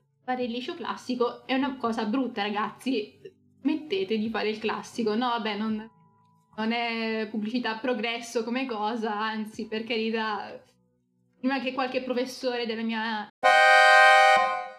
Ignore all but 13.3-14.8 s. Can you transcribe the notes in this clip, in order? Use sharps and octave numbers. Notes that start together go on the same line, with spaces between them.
C5 D#5 F#5 G5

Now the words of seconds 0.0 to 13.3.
Fare il liceo classico è una cosa brutta, ragazzi. Mettete di fare il classico. No, vabbè, non, non è pubblicità progresso come cosa, anzi, per carità prima che qualche professore della mia